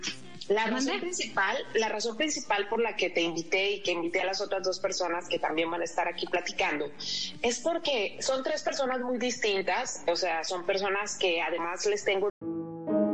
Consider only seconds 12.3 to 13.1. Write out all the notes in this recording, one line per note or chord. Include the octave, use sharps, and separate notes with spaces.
E3
G#3 D#4